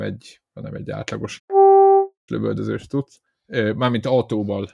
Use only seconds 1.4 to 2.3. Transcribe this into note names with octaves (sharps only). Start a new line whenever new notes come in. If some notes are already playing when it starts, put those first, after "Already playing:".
G4